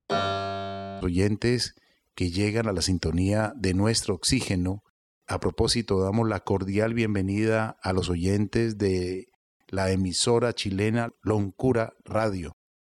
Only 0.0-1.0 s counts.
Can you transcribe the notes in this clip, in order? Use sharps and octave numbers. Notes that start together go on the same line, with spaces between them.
G2